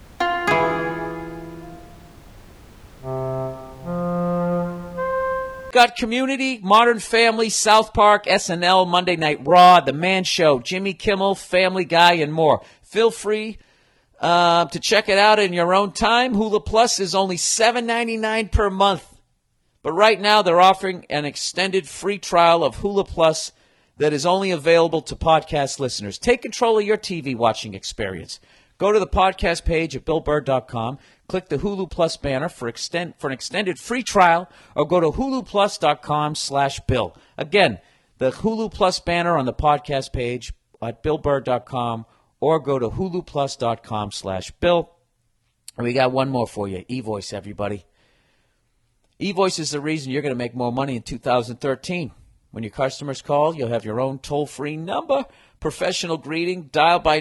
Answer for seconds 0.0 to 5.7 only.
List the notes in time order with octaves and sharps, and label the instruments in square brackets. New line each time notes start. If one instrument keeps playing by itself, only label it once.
[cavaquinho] F4
[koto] E3 G#4
[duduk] C3
F3
C5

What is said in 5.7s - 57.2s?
got Community, Modern Family, South Park, SNL, Monday Night Raw, The Man Show, Jimmy Kimmel, Family Guy, and more. Feel free uh, to check it out in your own time. Hulu Plus is only $7.99 per month. But right now, they're offering an extended free trial of Hulu Plus that is only available to podcast listeners. Take control of your TV watching experience. Go to the podcast page at BillBurr.com, click the Hulu Plus banner for, extend, for an extended free trial, or go to HuluPlus.com slash Bill. Again, the Hulu Plus banner on the podcast page at BillBurr.com or go to huluplus.com slash bill. And we got one more for you, eVoice, everybody. eVoice is the reason you're going to make more money in 2013. When your customers call, you'll have your own toll-free number, professional greeting, dial by